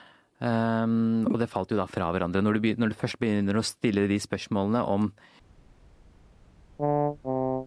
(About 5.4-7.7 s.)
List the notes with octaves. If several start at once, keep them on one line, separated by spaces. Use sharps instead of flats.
D3
C3